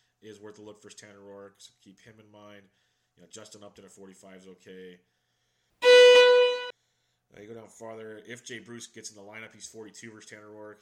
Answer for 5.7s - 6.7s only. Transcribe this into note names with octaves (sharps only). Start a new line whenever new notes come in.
B4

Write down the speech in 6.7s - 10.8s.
You go down farther. If Jay Bruce gets in the lineup, he's 42 versus Tanner Roark.